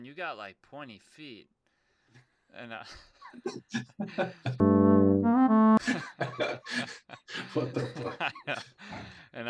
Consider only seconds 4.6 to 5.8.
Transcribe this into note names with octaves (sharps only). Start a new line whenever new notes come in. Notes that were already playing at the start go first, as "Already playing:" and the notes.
Already playing: G2 A3
A#3
C4
A3